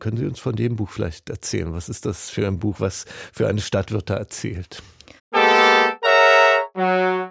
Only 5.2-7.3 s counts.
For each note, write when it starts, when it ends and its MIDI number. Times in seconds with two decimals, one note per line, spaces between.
5.34 5.87 56
5.34 5.87 58
5.34 5.87 59
5.34 5.87 67
5.34 5.87 69
6.04 6.58 68
6.04 6.58 70
6.04 6.58 73
6.04 6.58 76
6.04 6.58 78
6.04 6.58 82
6.76 7.21 54